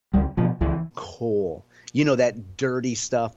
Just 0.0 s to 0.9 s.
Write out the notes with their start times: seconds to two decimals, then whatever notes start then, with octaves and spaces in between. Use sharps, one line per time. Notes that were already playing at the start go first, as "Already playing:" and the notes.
0.14 C#2 G3
0.37 B2 F3
0.61 C#2 E3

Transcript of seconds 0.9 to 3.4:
coal. You know, that dirty stuff